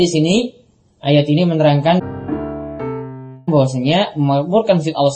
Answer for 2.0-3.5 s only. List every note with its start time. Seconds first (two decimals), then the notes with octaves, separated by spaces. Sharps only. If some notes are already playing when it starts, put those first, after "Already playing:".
Already playing: G1 F2 C3 G4 A#4
2.28 D2 D3 A3 E4
2.79 C3 A4